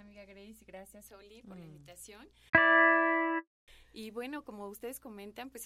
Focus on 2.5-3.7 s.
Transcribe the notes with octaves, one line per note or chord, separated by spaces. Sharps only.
E4 D5